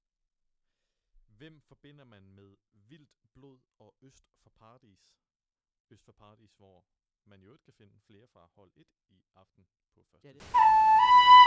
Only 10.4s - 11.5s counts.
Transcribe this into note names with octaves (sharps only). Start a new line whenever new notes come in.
B5
A5
B5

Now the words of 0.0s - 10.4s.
Hvem forbinder man med vildt blod og øst for paradis? Øst for paradis, hvor man jo ikke kan finde flere fra hold 1 i aften på første Ja, det